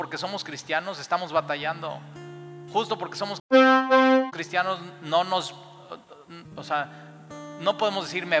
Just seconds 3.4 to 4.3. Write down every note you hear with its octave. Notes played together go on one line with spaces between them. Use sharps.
C4
C4